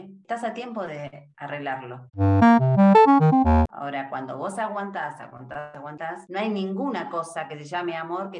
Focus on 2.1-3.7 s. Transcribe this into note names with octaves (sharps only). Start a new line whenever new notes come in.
G2
A#3
C3
G3
A4
C#4
D#3
C4
D#2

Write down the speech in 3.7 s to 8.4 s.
Ahora, cuando vos aguantás, aguantás, aguantás, no hay ninguna cosa que se llame amor que